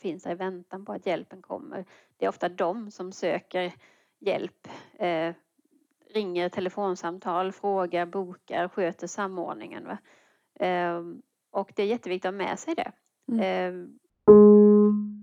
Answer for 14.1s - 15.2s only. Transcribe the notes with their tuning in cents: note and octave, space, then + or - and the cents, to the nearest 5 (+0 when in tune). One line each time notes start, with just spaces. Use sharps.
G#3 +5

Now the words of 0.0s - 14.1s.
finns där i väntan på att hjälpen kommer. Det är ofta de som söker hjälp. Eh, ringer telefonsamtal, frågar, bokar, sköter samordningen. Eh, och det är jätteviktigt att ha med sig det. Mm. Eh,